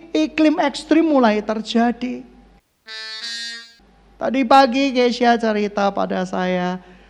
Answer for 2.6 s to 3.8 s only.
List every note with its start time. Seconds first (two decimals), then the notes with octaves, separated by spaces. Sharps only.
2.87 A3
3.22 A#3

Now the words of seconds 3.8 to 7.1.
Tadi pagi Kesia cerita pada saya,